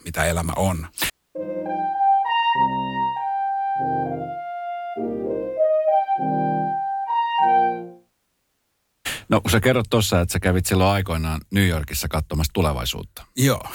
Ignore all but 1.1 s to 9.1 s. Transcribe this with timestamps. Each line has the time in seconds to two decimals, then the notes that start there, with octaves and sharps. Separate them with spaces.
1.34 G2 F3 D#4 C5
1.65 G5
1.94 G5
2.25 A#5
2.56 C2 C3 G3 A#5
3.15 G5
3.77 F2 C3 D#3
4.07 F5
4.97 C2 A#2 A#3 D#4 G4
5.27 C5
5.58 D#5
5.88 G5
6.18 C3 D#3 G3 C4 F4 G5
7.08 A#5
7.39 A#2 F3 A#3 F4 G5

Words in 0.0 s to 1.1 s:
mitä elämä on.